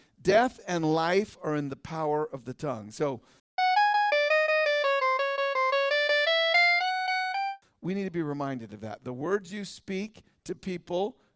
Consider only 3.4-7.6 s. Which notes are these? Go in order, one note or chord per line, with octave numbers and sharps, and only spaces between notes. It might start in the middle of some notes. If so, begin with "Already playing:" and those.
F#5
G#5
G#5
D5
D#5
D#5
D5
C#5
C5
C#5
C#5
C5
C#5
D5
D5
E5
F5
F#5
F#5
G5